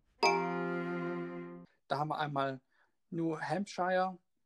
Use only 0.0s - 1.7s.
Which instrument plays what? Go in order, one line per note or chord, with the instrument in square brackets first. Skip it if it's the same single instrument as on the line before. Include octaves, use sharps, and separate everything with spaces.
[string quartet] F3 C4 [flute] F4 [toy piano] G4 F5 G#5 [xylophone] A#5 D7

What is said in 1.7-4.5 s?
Da haben wir einmal New Hampshire,